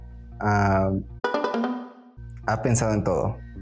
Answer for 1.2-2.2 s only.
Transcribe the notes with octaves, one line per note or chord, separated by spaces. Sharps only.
B4
D4
B4
A#3
B3